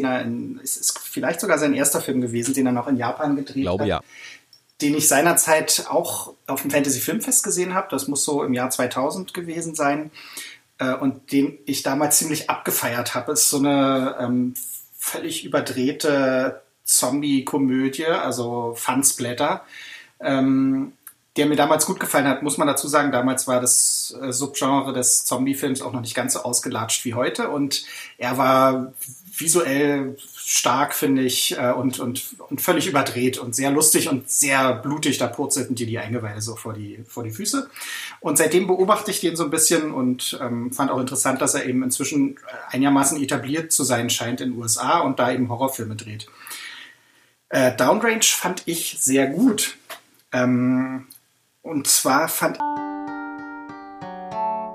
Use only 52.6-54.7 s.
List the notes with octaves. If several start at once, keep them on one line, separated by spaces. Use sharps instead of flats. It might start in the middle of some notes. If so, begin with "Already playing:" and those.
Already playing: D4
G4
A#4
A#4
G4
F#3
A3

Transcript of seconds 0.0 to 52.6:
er in, ist, ist vielleicht sogar sein erster Film gewesen, den er noch in Japan gedreht Glaube, hat. ja. Den ich seinerzeit auch auf dem Fantasy Filmfest gesehen habe. Das muss so im Jahr 2000 gewesen sein. Äh, und den ich damals ziemlich abgefeiert habe. Ist so eine ähm, völlig überdrehte Zombie-Komödie, also Fansblätter, ähm, der mir damals gut gefallen hat, muss man dazu sagen. Damals war das äh, Subgenre des Zombie-Films auch noch nicht ganz so ausgelatscht wie heute und er war visuell stark, finde ich, äh, und, und, und völlig überdreht und sehr lustig und sehr blutig. Da purzelten dir die Eingeweide so vor die, vor die Füße. Und seitdem beobachte ich den so ein bisschen und ähm, fand auch interessant, dass er eben inzwischen einigermaßen etabliert zu sein scheint in den USA und da eben Horrorfilme dreht. Äh, Downrange fand ich sehr gut. Ähm, und zwar fand